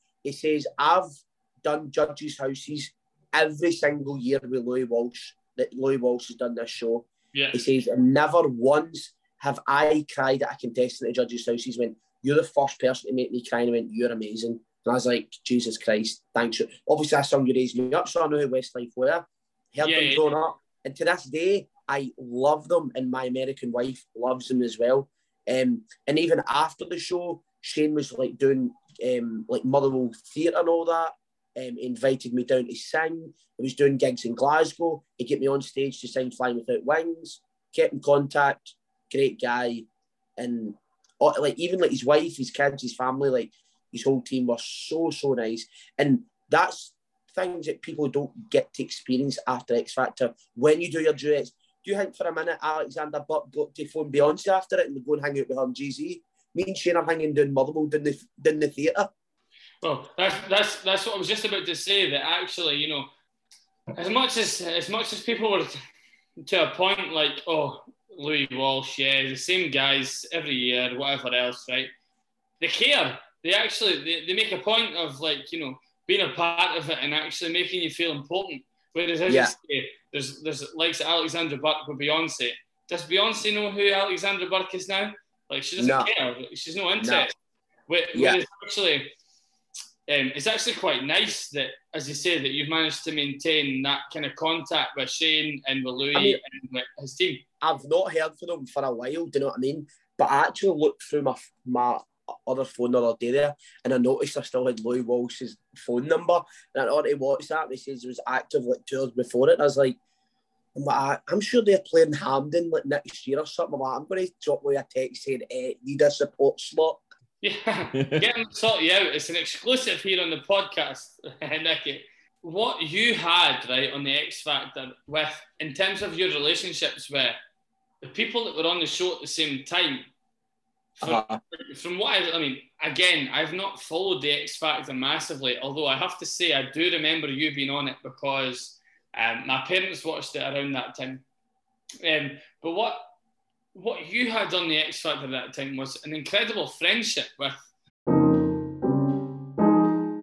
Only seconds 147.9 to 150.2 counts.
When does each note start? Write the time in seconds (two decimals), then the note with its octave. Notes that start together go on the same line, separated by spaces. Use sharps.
148.07 F2 C#3 F3 A#3 D#4
148.82 C#3 G3 C4
149.58 F3 G#3 D#4 G#4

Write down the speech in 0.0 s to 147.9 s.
He says, I've done judges' houses every single year with Louis Walsh. That Louis Walsh has done this show. Yeah. He says, and never once have I cried at a contestant at judges' house. He's went, You're the first person to make me cry. And I went, You're amazing. And I was like, Jesus Christ, thanks. Obviously, that's song you raised me up, so I know who Westlife were. Heard Yeah, them yeah. growing up. And to this day, I love them, and my American wife loves them as well. Um, and even after the show, Shane was like doing um, like Motherwell Theatre and all that. Um, invited me down to sing. He was doing gigs in Glasgow. He get me on stage to sing Flying Without Wings. Kept in contact. Great guy. And uh, like even like his wife, his kids, his family, like his whole team were so so nice. And that's things that people don't get to experience after X Factor. When you do your duets, do you think for a minute Alexandra Burke got to phone Beyonce after it and go and hang out with her and Jay Z? Me and Shane are hanging down Motherwell down the down the theatre. Well, that's that's that's what I was just about to say. That actually, you know, as much as as much as people were to a point like, oh, Louis Walsh, yeah, the same guys every year, whatever else, right? They care. They actually they, they make a point of like you know being a part of it and actually making you feel important. Whereas as Yeah. you say, there's there's likes Alexandra Burke with Beyonce. Does Beyonce know who Alexandra Burke is now? Like she doesn't No. care. She's no interest. Where- Yeah. Actually, um, it's actually quite nice that, as you say, that you've managed to maintain that kind of contact with Shane and with Louis I mean- and with his team. I've not heard from them for a while. Do you know what I mean? But I actually looked through my my other phone the other day there, and I noticed I still had Louis Walsh's phone number. And I to WhatsApp, and he says he was active like two years before it. And I was like, I'm, like, I'm sure they're playing Hampden like next year or something. I'm, like, I'm going to drop me a text saying, eh, need a support slot. Yeah, get them sort you out. It's an exclusive here on the podcast, Nicky. What you had right on the X Factor with, in terms of your relationships with the people that were on the show at the same time. From, Uh-huh. from what I, I mean, again, I've not followed the X Factor massively, although I have to say I do remember you being on it because um, my parents watched it around that time. Um, but what what you had on the X Factor at that time was an incredible friendship with,